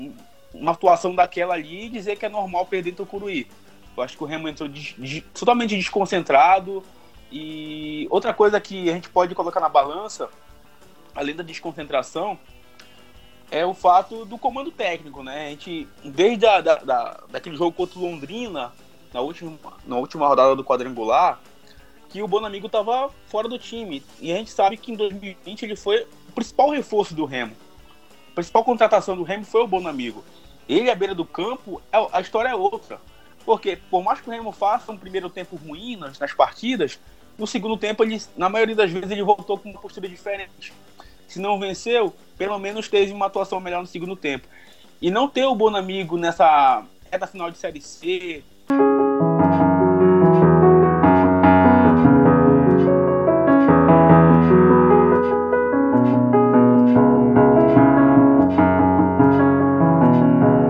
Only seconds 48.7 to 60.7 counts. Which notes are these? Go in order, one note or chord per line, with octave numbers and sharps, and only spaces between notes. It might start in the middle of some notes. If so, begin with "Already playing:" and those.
Already playing: C#4
G#4
G#4
E3
F#2
F#2
F#3
F#3
E3
E2
F#4
F#4
F#2
F#2
F#2
B3
E2
C#3
E2
C#3
F#3
C#5
C#5
E4
C#4
E2
E3
E2
B3
F#3
B3
G#4
B4
G#4
B4
C#4
B2
B2
G#4
B2
B2
C#2
B2
C#2
E4
C#3
C#4
C#3
F#2
F#2
F#2
F#2
C#3
C#4
C#4
E3
B2
C#4
C#2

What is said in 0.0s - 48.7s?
uma atuação daquela ali e dizer que é normal perder Tucuruí. Eu acho que o Remo entrou de, de, totalmente desconcentrado. E outra coisa que a gente pode colocar na balança além da desconcentração, é o fato do comando técnico, né? A gente, desde a, da, da, daquele jogo contra o Londrina, na última, na última rodada do quadrangular, que o Bonamigo estava fora do time. E a gente sabe que em 2020 ele foi principal reforço do Remo. A principal contratação do Remo foi o Bonamigo. Ele à beira do campo, é, a história é outra. Porque, por mais que o Remo faça um primeiro tempo ruim nas, nas partidas, no segundo tempo, ele, na maioria das vezes, ele voltou com uma postura diferente. Se não venceu, pelo menos teve uma atuação melhor no segundo tempo. E não ter o Bonamigo nessa reta final de Série C